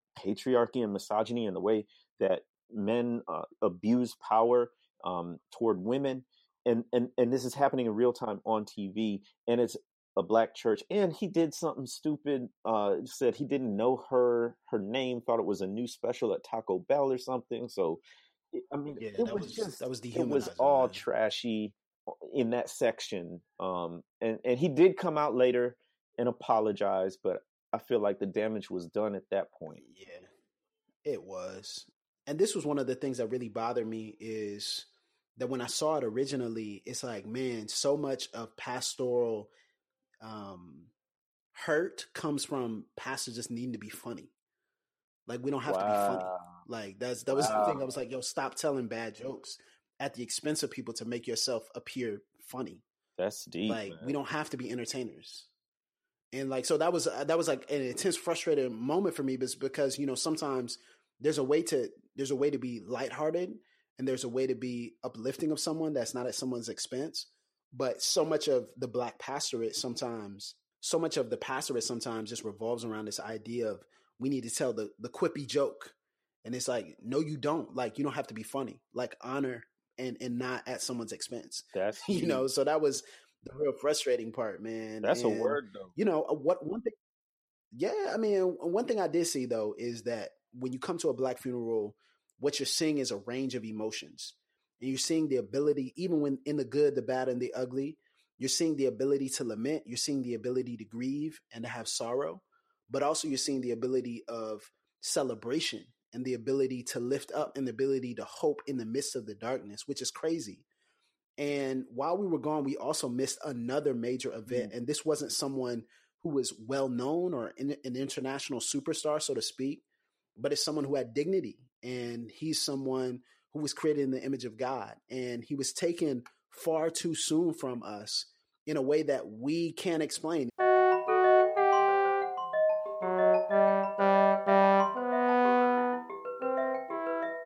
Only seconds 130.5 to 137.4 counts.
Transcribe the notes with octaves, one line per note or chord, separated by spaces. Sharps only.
F#4 D#5
G5
B5
F#4 A4
D#5
G5
G4 F#5
C6
C5
C5
F#5
C6
D#5
A5
G4
F#3 G4
D#5
A5
G3 D#5
G5
B5
G3 C5
D#5
G5
G3 E5
A5
C6
B3 C5
E5
A5
G4
B4
E4
E4
G4
B4
C4 B4
E5
G5
E4 G4
B4
E5